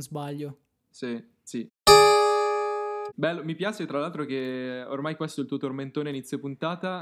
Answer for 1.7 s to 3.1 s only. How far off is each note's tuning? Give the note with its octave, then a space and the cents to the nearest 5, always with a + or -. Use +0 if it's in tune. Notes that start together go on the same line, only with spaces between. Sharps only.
G#4 +0 D5 +0